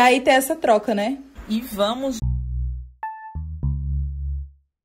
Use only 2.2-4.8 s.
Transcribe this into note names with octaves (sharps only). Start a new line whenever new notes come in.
B1
A5
D#2
C#2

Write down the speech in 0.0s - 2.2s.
aí ter essa troca, né? E vamos